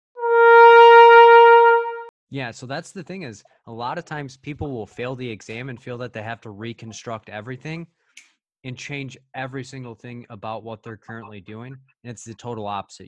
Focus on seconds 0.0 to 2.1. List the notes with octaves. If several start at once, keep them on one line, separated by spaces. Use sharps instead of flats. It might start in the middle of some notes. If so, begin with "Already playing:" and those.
A#4